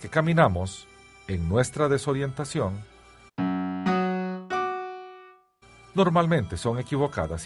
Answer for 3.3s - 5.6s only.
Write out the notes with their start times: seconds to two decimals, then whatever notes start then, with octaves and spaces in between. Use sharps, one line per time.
3.38 F#2
3.86 F#3 F#4 D#6
4.50 F#4 D6